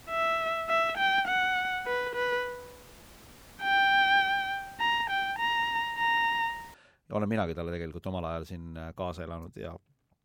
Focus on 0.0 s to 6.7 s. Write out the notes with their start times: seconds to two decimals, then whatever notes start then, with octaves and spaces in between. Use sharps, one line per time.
0.10 E5
0.69 E5
0.98 G5
1.28 F#5
1.87 B4
2.15 B4
3.63 G5
4.81 A#5
5.10 G5
5.39 A#5
5.98 A#5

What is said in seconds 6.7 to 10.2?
olen minagi talle tegelikult omal ajal siin äh, kaasa elanud ja